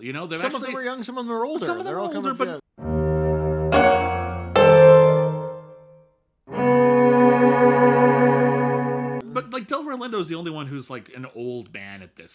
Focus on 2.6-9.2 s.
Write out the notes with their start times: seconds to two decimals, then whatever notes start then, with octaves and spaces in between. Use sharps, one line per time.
2.79 D#2
3.72 F2 A#3 C#5 F#5
4.56 D#3 A4 C5 D5
6.51 C#3 B3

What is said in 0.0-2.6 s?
You know, some of actually, them are young, some of them are older. Some of them They're are all older, but yeah.